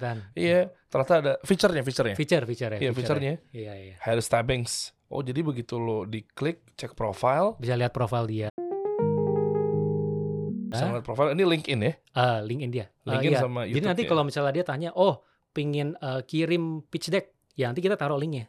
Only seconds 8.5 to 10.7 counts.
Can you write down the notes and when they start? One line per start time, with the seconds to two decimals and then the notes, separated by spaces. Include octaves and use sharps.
8.58 F4
8.71 G4
8.85 G#4
8.99 G#2 D#3 G#3 A#4
9.18 G#4
9.27 G4
9.36 G#4
9.55 G#4
9.73 G#2 D#3 G#3
10.49 G3 A#3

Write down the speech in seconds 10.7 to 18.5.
bisa ngeliat profile. Ini LinkedIn ya? Ah, LinkedIn dia. Ah, LinkedIn iya. sama Jadi YouTube nanti ya? kalau misalnya dia tanya, oh pingin eh, kirim pitch deck, ya nanti kita taruh linknya.